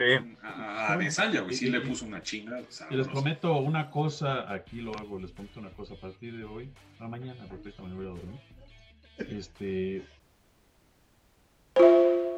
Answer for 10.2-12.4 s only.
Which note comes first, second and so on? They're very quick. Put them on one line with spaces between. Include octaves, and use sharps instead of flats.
C5 F4 E5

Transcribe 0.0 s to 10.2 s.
Sí. A, a Desanya, güey, sí le puso una chinga. Y les prometo una cosa, aquí lo hago, les prometo una cosa a partir de hoy, a mañana, porque esta me voy a dormir. Este,